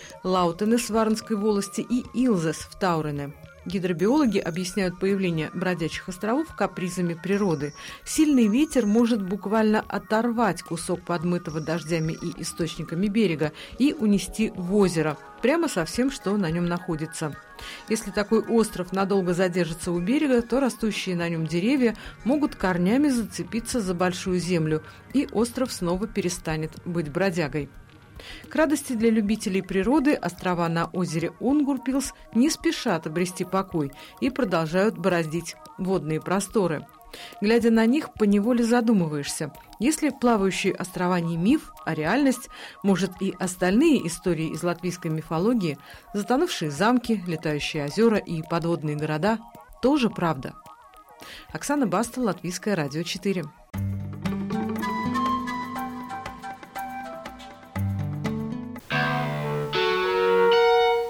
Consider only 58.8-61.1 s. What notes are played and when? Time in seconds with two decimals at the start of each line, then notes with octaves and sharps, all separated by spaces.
58.92 D2 B3
59.43 A4
59.75 F#3 A4
60.05 A#4
60.53 F#5